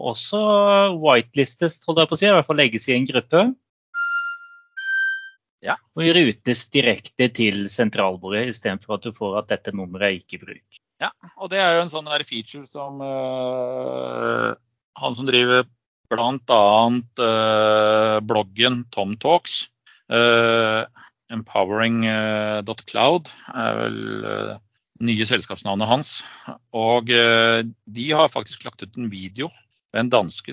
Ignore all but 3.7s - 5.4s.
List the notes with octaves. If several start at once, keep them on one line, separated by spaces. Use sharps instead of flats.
F6
G6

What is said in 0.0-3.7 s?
også whitelistes, holder jeg på å si, i hvert fall legges i en gruppe.